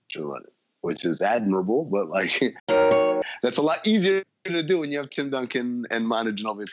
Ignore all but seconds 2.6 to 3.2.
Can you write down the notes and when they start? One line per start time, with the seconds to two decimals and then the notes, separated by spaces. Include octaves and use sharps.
2.68 D#2 D#3 F#3 A#4
2.91 C#5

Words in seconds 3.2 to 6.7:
that's a lot easier to do when you have Tim Duncan and Manu Ginobili and